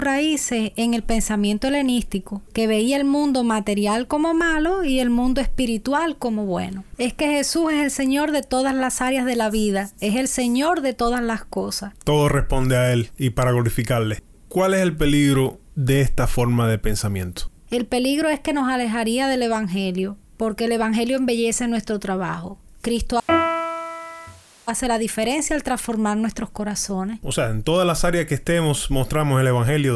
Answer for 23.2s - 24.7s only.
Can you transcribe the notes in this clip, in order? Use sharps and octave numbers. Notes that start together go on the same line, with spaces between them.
E4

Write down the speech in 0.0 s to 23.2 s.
raíces en el pensamiento helenístico, que veía el mundo material como malo y el mundo espiritual como bueno. Es que Jesús es el Señor de todas las áreas de la vida, es el Señor de todas las cosas. Todo responde a Él y para glorificarle. ¿Cuál es el peligro de esta forma de pensamiento? El peligro es que nos alejaría del Evangelio, porque el Evangelio embellece nuestro trabajo. Cristo